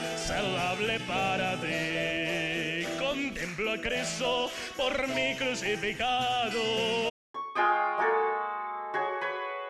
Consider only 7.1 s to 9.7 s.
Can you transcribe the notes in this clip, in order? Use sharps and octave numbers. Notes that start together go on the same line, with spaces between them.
C#6
G#3 F4 G5 D#6
G#3 A#3 F#4 A4
F#4 G#4 C#5
B4 C#5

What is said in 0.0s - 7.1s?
saludable para ti. Contemplo a Cristo por mi crucificado